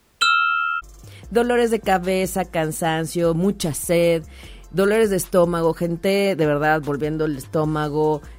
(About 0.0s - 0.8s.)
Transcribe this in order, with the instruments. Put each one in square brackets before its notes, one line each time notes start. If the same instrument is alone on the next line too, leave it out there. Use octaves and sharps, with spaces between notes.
[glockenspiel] E6 F6 E7 G7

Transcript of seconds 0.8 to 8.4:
Dolores de cabeza, cansancio, mucha sed, dolores de estómago, gente de verdad volviendo el estómago,